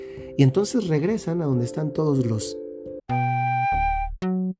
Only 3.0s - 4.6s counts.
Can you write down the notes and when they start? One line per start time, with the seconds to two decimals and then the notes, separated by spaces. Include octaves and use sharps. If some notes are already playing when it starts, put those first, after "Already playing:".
3.09 B2 G5
3.72 D1
4.22 F#3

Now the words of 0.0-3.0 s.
Y entonces regresan a donde están todos los